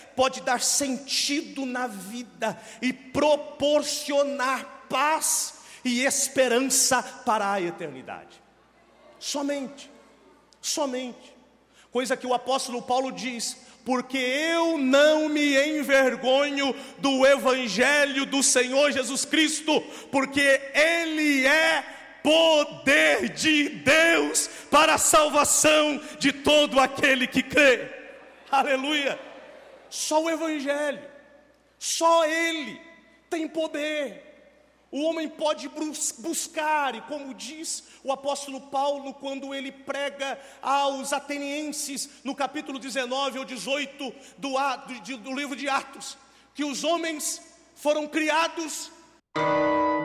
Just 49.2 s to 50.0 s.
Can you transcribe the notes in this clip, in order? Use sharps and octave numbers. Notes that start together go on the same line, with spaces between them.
D#3 D4 B4 B5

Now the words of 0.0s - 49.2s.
pode dar sentido na vida e proporcionar paz e esperança para a eternidade. Somente, somente. Coisa que o apóstolo Paulo diz: porque eu não me envergonho do Evangelho do Senhor Jesus Cristo, porque Ele é poder de Deus para a salvação de todo aquele que crê. Aleluia. Só o Evangelho, só Ele tem poder. O homem pode buscar, e como diz o apóstolo Paulo, quando ele prega aos atenienses, no capítulo 19 ou 18 do, do, livro de Atos, que os homens foram criados